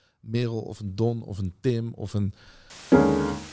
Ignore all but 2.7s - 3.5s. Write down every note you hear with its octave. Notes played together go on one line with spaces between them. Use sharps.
D#2 D3 G#3 A#3 C#4